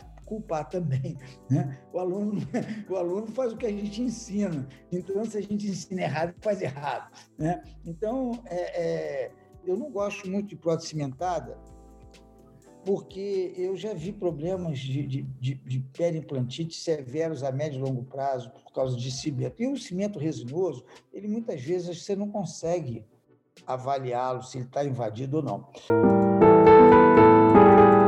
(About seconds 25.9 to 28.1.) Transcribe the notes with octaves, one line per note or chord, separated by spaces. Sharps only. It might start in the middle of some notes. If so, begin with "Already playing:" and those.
Already playing: A2 A#4
G3
E3 A4
A4
B3
B4
A2 A4
G3 G#4
G4
G#4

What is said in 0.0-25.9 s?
culpar também. Né? O, aluno, o aluno faz o que a gente ensina. Então, se a gente ensina errado, faz errado. Né? Então, é, é, eu não gosto muito de prótese cimentada, porque eu já vi problemas de, de, de, de severos a médio e longo prazo por causa de cimento. E o cimento resinoso, ele muitas vezes você não consegue avaliá-lo se ele está invadido ou não.